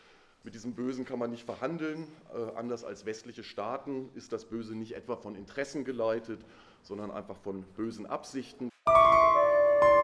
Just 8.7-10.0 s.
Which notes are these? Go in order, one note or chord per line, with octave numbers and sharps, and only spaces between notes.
E5 D6
C#6
C6
C#6
D5
C6